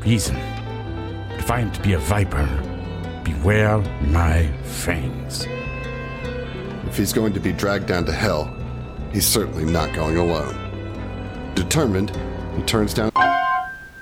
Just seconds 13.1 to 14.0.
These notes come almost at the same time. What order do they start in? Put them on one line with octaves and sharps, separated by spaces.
C6 F#5 G6 F5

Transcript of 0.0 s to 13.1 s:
reason. But if I am to be a viper, beware my fangs. If he's going to be dragged down to hell, he's certainly not going alone. Determined, he turns down